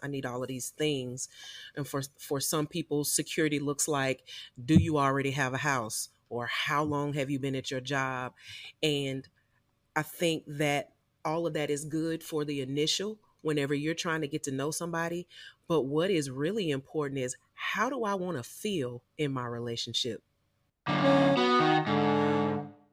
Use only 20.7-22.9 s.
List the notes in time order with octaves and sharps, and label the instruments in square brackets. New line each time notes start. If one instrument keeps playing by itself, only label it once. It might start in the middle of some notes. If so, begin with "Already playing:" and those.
[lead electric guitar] F#2 D3
[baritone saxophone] C#4
[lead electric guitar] B3 [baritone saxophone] F#4
[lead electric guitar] D#3
[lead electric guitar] G#2 [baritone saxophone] D3